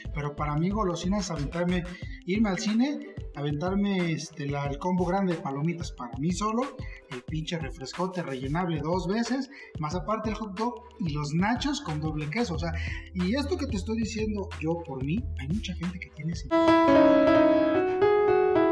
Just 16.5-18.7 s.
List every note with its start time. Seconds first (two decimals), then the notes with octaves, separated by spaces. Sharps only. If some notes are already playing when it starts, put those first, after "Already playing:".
Already playing: E4
16.68 E4
16.88 C#4
16.95 D#4
17.27 E4
17.35 D#4
17.75 F#4
18.02 G#4
18.28 F#4
18.55 E4